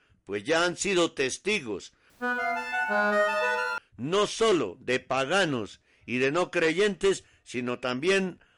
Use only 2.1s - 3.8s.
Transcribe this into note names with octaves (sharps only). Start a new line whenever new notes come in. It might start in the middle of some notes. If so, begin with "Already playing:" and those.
B3
F5
A5
F#5
G#3
D#5
A5
B4
F6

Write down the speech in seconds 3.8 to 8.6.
no sólo de paganos y de no creyentes, sino también